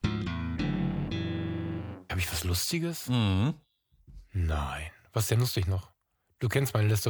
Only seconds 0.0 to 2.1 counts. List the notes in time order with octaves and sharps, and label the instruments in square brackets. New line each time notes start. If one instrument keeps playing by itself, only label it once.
[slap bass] D2 G#2 F3
E2 A2
[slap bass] F#1 D3 E3 [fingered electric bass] F#3 A3 D4
[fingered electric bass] F#2 A#2 [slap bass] E3